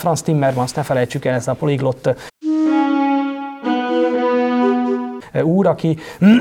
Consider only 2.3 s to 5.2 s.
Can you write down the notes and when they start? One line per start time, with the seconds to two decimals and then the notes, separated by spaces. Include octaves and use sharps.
2.43 D#4
2.67 C#4
3.65 B3 D#4
3.89 E4
4.14 B3
4.62 G4
4.86 G4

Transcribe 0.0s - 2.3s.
Franz Timmermans, ne felejtsük el, ez a poliglott